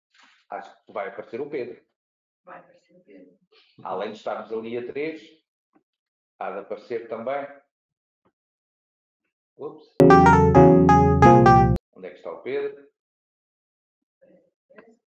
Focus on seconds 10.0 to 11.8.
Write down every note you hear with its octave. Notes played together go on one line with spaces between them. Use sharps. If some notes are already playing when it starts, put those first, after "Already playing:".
Already playing: E2 C#3 F#3
G4
A#4
A4
E2 C#3 F#3 G#4
G#4
C2 A#2 F3 G#4
G4